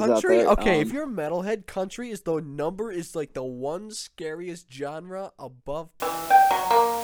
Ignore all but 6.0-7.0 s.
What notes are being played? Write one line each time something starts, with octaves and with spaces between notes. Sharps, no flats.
E3
G5
F#3
A#3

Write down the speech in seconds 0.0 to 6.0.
Country. out there. Okay, um, if you're a metalhead, country is the number is like the one scariest genre above